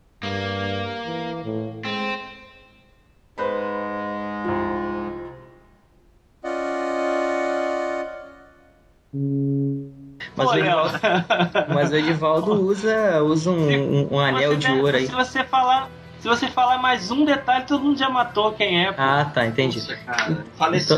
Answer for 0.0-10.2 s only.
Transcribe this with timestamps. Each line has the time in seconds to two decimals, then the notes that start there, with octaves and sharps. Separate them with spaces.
0.23 G2 A#3
1.06 E3
1.45 A2
1.85 G#3 C4
3.38 G#2 G#3 B4 C5 B5
4.44 C2 F3
6.44 C#4 F4 D5 D#5 F#5
9.14 C#3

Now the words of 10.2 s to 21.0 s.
Mas, Pô, o, Edivaldo, mas o Edivaldo usa, usa um, um, um anel de ouro aí. Se você falar. Se você falar mais um detalhe, todo mundo já matou quem é. Pô. Ah, tá, entendi. Nossa, cara, fala então,